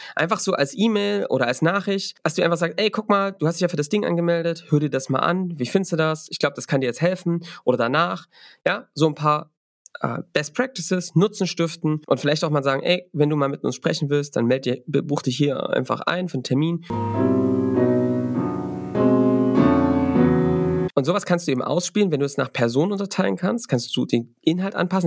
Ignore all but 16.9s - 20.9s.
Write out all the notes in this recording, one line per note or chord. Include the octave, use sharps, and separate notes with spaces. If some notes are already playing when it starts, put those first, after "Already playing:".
Already playing: G#2 F3 A#3
B2 G3 C4 E4
B2 F#3 B3 D#4
F#2 D3 F3
B2 G#3 C4
F2 D3 F3 A3 C#4
E2 C#3 F#3 B3